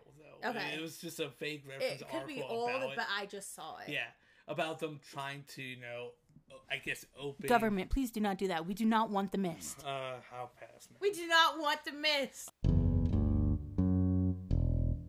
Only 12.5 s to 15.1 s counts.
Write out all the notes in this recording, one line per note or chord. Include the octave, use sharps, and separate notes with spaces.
F#1 E2
G1 D2
F#2
E1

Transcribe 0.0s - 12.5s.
though. Okay. it was just a vague reference It could be article old, about it. but I just saw it. yeah, about them trying to you know, I guess open Government, please do not do that. We do not want the mist. Uh, I'll pass, man. We do not want the mist.